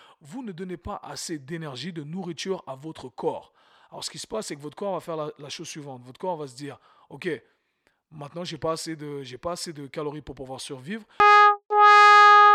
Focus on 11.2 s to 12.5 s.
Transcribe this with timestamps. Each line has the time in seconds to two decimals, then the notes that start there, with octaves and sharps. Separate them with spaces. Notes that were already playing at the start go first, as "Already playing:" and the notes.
Already playing: G#4
11.72 G#4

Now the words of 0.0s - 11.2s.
vous ne donnez pas assez d'énergie, de nourriture à votre corps. Alors ce qui se passe, c'est que votre corps va faire la, chose suivante. Votre corps va se dire "OK, Maintenant, j'ai pas assez de, pas assez de calories pour pouvoir survivre,